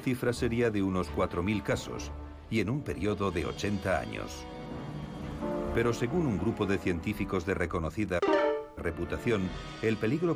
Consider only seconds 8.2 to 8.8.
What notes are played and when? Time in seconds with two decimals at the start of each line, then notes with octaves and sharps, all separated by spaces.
8.22 G4
8.28 D#4
8.33 D5
8.38 A4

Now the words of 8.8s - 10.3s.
reputación, el peligro